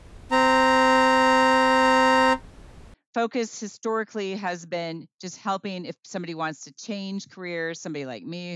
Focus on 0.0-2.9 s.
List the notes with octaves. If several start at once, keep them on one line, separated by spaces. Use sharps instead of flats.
C4 A#5